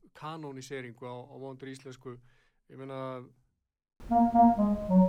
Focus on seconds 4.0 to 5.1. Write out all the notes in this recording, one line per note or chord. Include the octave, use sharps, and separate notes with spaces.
A#3
A#3
G#3
F#3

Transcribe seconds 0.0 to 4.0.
kanóniseringu á, á vondur íslensku. Ég meina uh,